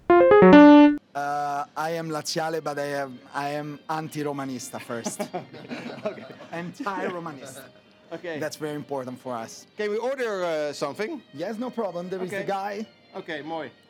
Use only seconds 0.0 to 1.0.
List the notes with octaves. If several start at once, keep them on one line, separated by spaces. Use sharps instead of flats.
F4
C5
G#4
F#3
D4